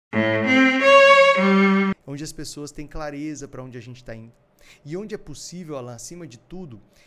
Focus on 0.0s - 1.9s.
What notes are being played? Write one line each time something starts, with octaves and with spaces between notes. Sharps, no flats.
A2
C4
C#5
G3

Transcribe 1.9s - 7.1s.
Onde as pessoas têm clareza para onde a gente está indo. E onde é possível, Alan, acima de tudo,